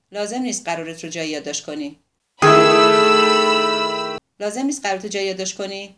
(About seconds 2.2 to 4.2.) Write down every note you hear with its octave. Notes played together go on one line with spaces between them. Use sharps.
D#3 A3 E4 G#4 A4 B5 E6